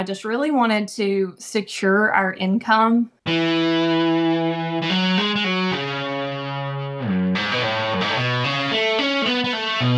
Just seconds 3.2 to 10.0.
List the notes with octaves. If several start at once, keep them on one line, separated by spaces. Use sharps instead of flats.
E3
E3
F#3
G#3
G#3
F#3
C#3
F#2
G#2
B2
A2
F#2
G#2
A2
B2
C#3
A3
C#4
A3
B3
B3
A3
B2